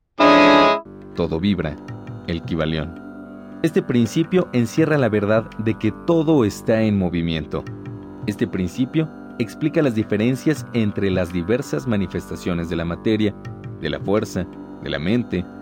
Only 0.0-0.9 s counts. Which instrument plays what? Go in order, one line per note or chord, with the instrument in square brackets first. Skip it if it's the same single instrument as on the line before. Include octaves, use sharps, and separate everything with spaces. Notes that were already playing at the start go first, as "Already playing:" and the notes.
[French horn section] F2 E3 D4 [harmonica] G#3 C#4 D#6 [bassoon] E4